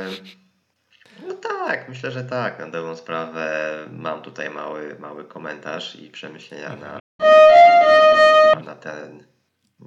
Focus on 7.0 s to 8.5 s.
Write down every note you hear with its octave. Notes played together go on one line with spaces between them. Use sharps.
D#5
F5
D#5
D#5